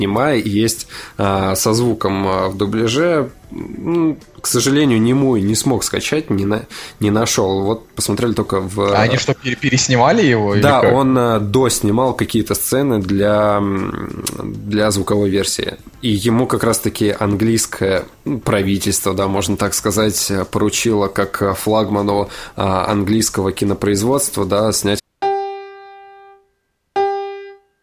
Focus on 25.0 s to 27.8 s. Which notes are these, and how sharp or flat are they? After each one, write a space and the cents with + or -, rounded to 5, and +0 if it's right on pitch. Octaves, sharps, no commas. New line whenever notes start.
G4 +10
G4 +20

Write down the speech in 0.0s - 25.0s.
немая и есть со звуком в дубляже к сожалению, не мой не смог скачать, не, на, не нашел. Вот посмотрели только в... А они что, переснимали его? Да, он э, доснимал какие-то сцены для, для звуковой версии. И ему как раз-таки английское правительство, да, можно так сказать, поручило как флагману а, английского кинопроизводства, да, снять